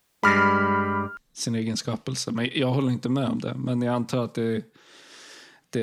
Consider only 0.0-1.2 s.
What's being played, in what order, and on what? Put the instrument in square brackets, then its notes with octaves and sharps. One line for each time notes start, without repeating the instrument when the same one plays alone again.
[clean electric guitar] G2 G3 G#3 [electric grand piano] B5 F6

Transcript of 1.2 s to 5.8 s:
sin egen skapelse. Men jag håller inte med om det. Men jag antar att det, det